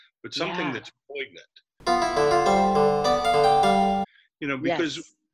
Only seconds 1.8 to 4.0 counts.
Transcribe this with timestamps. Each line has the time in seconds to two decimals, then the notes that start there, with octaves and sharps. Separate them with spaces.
1.87 B3 F4
2.02 E4
2.17 D3 E4
2.31 F4
2.46 G3 C5
2.75 D3
3.05 B3 D5
3.25 F5
3.34 D3
3.44 G5
3.63 G3 F5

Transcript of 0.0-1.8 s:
but something yeah. that's poignant.